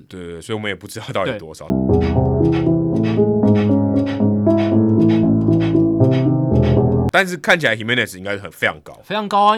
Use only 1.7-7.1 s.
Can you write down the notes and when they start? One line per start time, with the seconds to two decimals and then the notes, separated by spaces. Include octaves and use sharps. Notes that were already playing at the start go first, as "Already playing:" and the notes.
Already playing: C2
1.89 E2
2.16 C3
2.40 E3
2.66 E3
2.93 A2
3.17 G#3
3.43 G#2
3.69 C#4
3.94 C#4
4.20 G#2
4.46 E4
4.72 A2
4.98 E3
5.23 A1
5.48 E3
5.74 E3
6.00 C3
6.26 D#3
6.51 E1
6.77 E2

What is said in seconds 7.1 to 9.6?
但是看起来 Gimenez 应该是很非常高，非常高啊！